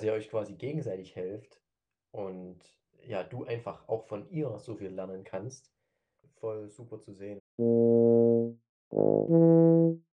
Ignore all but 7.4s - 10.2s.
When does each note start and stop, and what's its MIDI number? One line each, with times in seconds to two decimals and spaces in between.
7.59 8.46 46
8.93 9.20 32
9.29 9.88 52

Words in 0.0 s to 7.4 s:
ihr euch quasi gegenseitig helft und ja, du einfach auch von ihr so viel lernen kannst. Voll super zu sehen